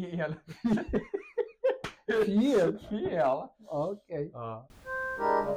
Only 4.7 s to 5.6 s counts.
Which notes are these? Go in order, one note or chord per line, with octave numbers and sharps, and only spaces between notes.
C5
G#3 D4 E4 G4 A#4
C#3 G3 G#3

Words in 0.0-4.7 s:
Fel? Fel. Okej. Ja.